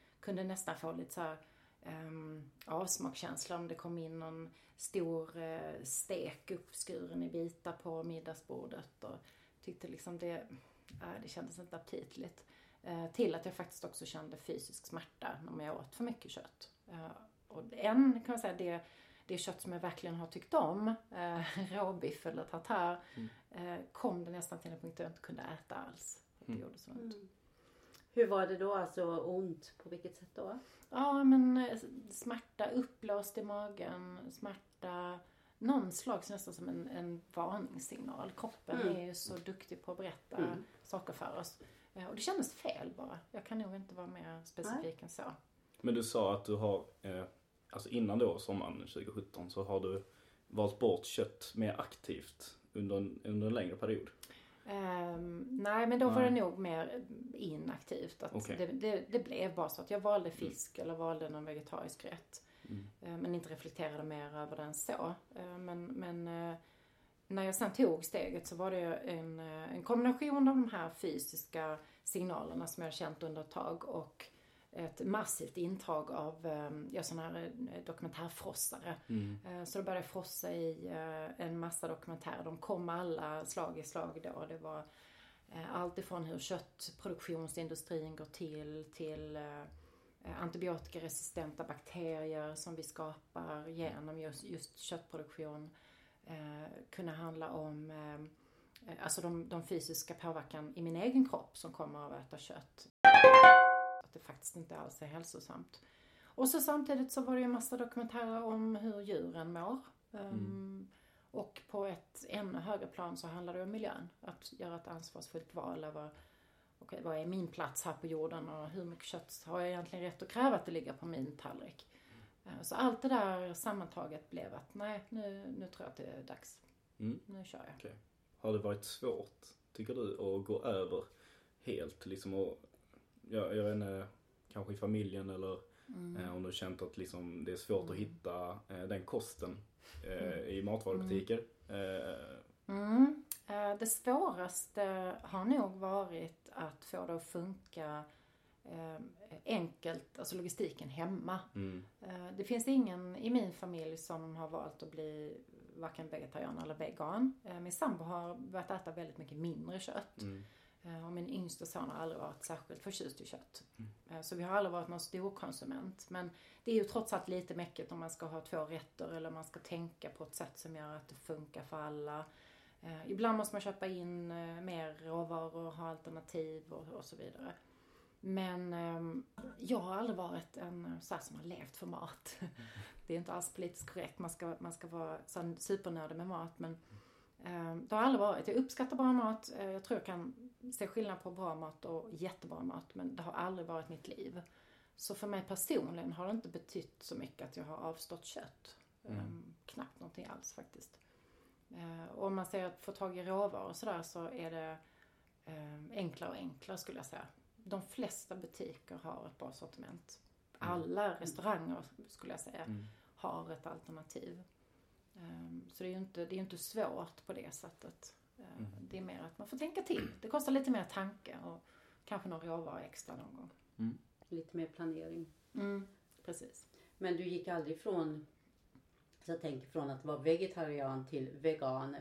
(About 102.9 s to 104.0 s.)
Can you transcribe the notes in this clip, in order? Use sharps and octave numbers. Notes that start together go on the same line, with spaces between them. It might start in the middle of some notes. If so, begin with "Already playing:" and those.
G5
G#5
C5
C6
F#5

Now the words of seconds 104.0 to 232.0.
Att det faktiskt inte alls är hälsosamt. Och så samtidigt så var det ju en massa dokumentärer om hur djuren mår. Um, Och på ett ännu högre plan så handlar det om miljön. Att göra ett ansvarsfullt val över okej, vad är min plats här på jorden och hur mycket kött har jag egentligen rätt att kräva att det ligger på min tallrik? Eh, Så allt det där sammantaget blev att nej, nu, nu tror jag att det är dags. Mm. Nu kör jag. Okej. Har det varit svårt, tycker du, att gå över helt liksom och, ja, jag vet inte, kanske i familjen eller eh, om du känt att liksom det är svårt att hitta eh, den kosten eh, i matvarubutiker? Eh, Mm. Eh, Det svåraste har nog varit att få det att funka enkelt, alltså logistiken hemma. mm, Eh, Det finns ingen i min familj som har valt att bli varken vegetarian eller vegan. Eh, Min sambo har börjat äta väldigt mycket mindre kött. mm, Och min yngsta son har aldrig varit särskilt förtjust i kött. Eh, Så vi har aldrig varit någon stor konsument. Men det är ju trots allt lite mäckigt om man ska ha två rätter eller om man ska tänka på ett sätt som gör att det funkar för alla. Ibland måste man köpa in eh, mer råvaror och ha alternativ och, och så vidare. Men ehm, jag har aldrig varit en eh, så som har levt för mat. Det är inte alls politiskt korrekt. Man ska, man ska vara sån supernördig med mat. Men ehm, det har aldrig varit. Jag uppskattar bra mat. Eh, Jag tror jag kan se skillnad på bra mat och jättebra mat. Men det har aldrig varit mitt liv. Så för mig personligen har det inte betytt så mycket att jag har avstått kött. Ehm, Knappt någonting alls faktiskt. Eh, Och om man säger att få tag i råvaror och sådär så är det enklare och enklare skulle jag säga. De flesta butiker har ett bra sortiment. Alla restauranger skulle jag säga har ett alternativ. Eh, Så det är ju inte, det är inte svårt på det sättet. Eh, Det är mer att man får tänka till. Det kostar lite mer tanke och kanske någon råvara extra någon gång. Lite mer planering. Mm, precis. Men du gick aldrig från, så jag tänker från att vara vegetarian till vegan.